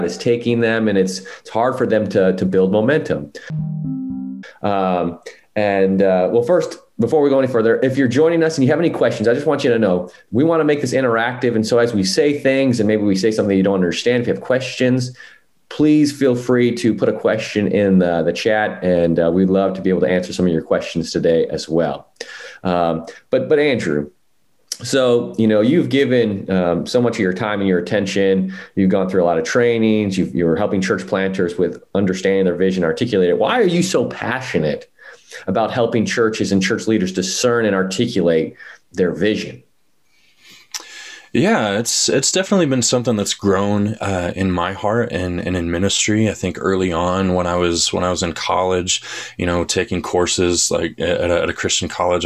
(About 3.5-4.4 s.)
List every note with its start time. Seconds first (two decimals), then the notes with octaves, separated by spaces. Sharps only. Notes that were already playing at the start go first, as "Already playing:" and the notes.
Already playing: D#3
3.59 G3
3.84 C4
4.10 G3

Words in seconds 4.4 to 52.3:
Um, and uh, well, first, before we go any further, if you're joining us and you have any questions, I just want you to know we want to make this interactive. And so as we say things and maybe we say something you don't understand, if you have questions, please feel free to put a question in the, the chat, and uh, we'd love to be able to answer some of your questions today as well. Um, but but Andrew, so you know you've given um, so much of your time and your attention you've gone through a lot of trainings you are helping church planters with understanding their vision articulate it why are you so passionate about helping churches and church leaders discern and articulate their vision yeah, it's it's definitely been something that's grown uh, in my heart and, and in ministry. I think early on when I was when I was in college, you know, taking courses like at a, at a Christian college